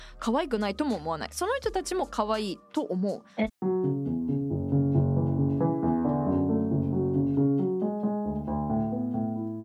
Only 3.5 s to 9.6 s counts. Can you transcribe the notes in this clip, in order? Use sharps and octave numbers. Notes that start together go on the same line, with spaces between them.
F#3
C#3
E2
C#3
F#1
C#3
F#1
E3
C#3
E3
E2
D3
F#2
A3
F#1
F#3
C#3
C#3
F#3
G#3
G#3
D2
D2
A2
B3
A2
E4